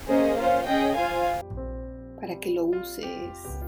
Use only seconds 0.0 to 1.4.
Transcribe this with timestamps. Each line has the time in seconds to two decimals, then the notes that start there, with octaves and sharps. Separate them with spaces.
0.08 A#3 C#4 G#4 C5 D#5
0.37 C#4 F4 C5 F5
0.66 C#4 G#4 D#5 G5
0.95 F4 C5 F5 G#5